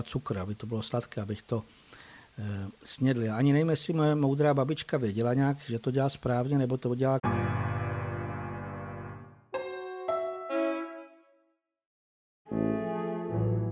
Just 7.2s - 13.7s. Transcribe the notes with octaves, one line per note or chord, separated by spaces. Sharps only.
G1 G2 A#2 G#5 D6
F#4 C5
E5
C#4 E4
A1 A3 G#4
F3
A1 E3 F#3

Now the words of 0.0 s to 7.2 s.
cukr, aby to bylo sladké, abych to e, snědli. Ani nevím, jestli moje moudrá babička věděla nějak, že to dělá správně, nebo to dělá